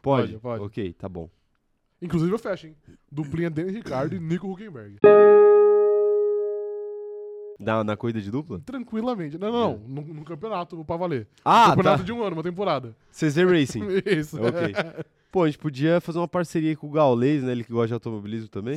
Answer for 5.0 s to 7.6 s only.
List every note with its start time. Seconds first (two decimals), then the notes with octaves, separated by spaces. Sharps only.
5.04 G#4 D#5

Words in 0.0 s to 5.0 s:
Pode. Pode, pode. Ok, tá bom. Inclusive eu fecho, hein? Duplinha Daniel Ricardo e Nico Huckenberg.